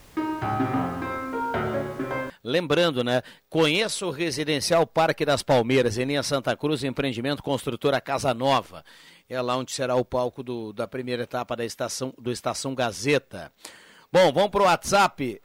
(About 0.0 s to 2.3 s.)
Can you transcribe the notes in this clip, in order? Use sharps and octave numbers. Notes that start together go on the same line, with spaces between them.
D#4
C#2
C3
F2
C4
A#4
D2
C#4
C3
C5